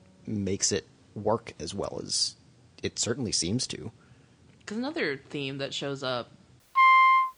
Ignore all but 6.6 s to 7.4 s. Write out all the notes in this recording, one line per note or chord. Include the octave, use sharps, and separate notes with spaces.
C6